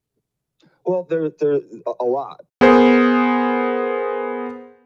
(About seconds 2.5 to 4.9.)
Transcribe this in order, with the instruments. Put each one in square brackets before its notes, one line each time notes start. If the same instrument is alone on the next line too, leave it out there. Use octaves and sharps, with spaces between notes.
[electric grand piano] B3 G#4 A#4 C5